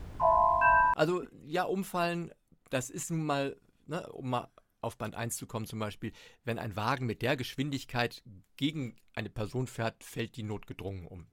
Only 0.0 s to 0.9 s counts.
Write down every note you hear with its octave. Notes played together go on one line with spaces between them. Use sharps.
E5 F5 A5 B5 C6
A5 B5 G6 E7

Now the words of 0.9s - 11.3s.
Also ja, umfallen, das ist nun mal, ne, um mal auf Band 1 zu kommen, zum Beispiel, wenn ein Wagen mit der Geschwindigkeit gegen eine Person fährt, fällt die notgedrungen um.